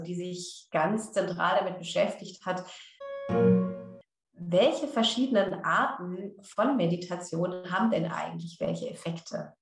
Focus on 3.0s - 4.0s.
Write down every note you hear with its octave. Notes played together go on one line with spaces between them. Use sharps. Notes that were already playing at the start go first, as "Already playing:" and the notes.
Already playing: C#5
A#2 F#3 A#3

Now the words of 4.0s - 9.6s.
welche verschiedenen Arten von Meditation haben denn eigentlich welche Effekte?